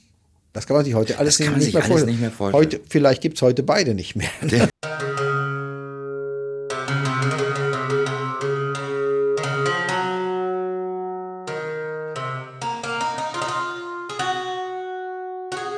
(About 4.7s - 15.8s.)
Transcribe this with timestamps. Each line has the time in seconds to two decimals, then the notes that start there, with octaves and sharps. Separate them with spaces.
4.83 D#3
5.00 C#3
5.17 C#3
6.70 C3
6.88 C#3
7.05 C3
7.22 C#3
7.31 D#3
7.38 C#3
7.56 C#3
7.73 C3
7.90 C#3
8.06 C3
8.41 C#3
8.75 C#3
9.37 D#3
9.43 C#3
9.66 F3
9.89 F#3
11.47 D#3
12.16 C3
12.62 A#3
12.83 A#3
13.01 D#4
13.18 D#4
13.34 F4
13.42 D#4
13.48 F4
14.09 G#4
14.19 F#4
15.52 F#4
15.57 G#4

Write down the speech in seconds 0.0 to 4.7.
Das kann man sich heute alles, nicht, sich mehr alles nicht mehr vorstellen. Heute, vielleicht gibt es heute beide nicht mehr.